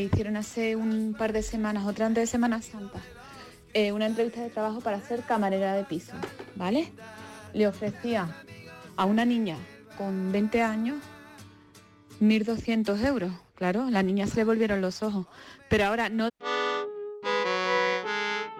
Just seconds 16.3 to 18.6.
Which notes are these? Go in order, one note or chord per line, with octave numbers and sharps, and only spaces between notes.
B3 D4 G#4
G#3 B4
F#3
B4
G#3 A4